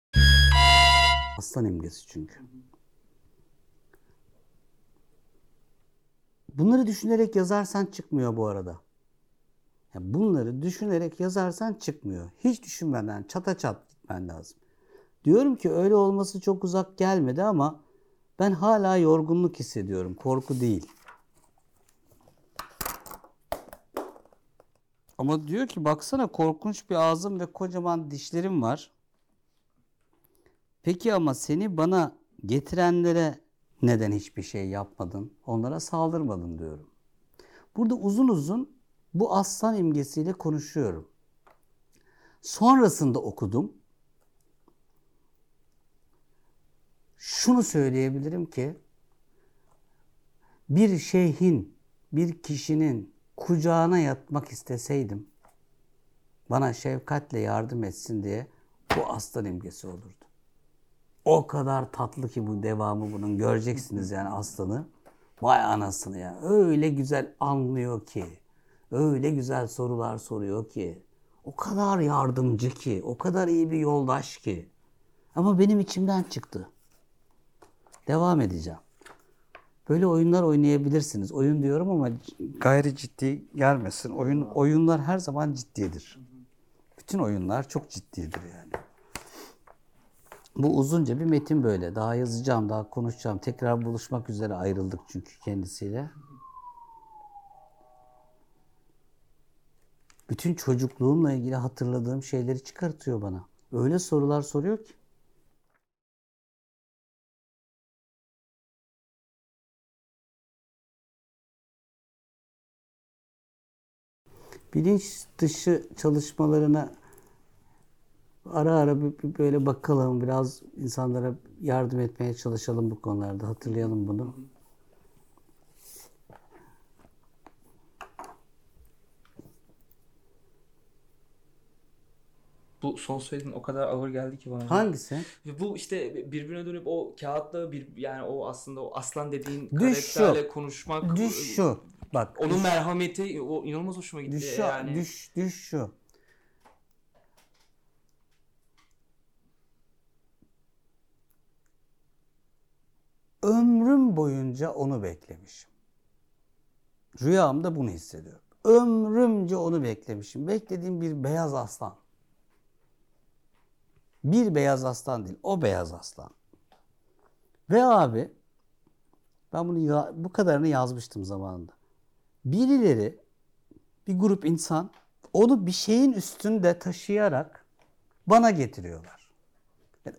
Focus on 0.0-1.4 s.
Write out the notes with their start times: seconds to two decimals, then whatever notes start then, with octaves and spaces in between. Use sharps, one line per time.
0.16 C#2 G#6
0.54 F5 B5